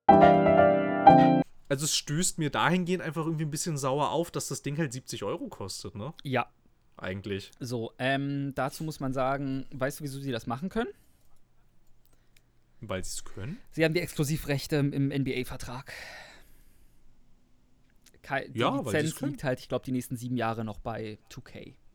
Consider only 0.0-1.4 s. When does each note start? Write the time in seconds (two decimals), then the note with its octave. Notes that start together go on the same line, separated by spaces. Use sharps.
0.08 E3 G3 D4 E5 G5
0.21 D5 F5
0.34 D5
0.46 E5
0.57 D5 F5
1.06 D3 F3 C4 E5 G5